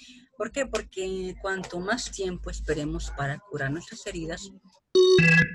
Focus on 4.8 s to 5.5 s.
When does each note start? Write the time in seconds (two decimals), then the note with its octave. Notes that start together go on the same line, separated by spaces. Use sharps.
4.95 F#4
5.19 E3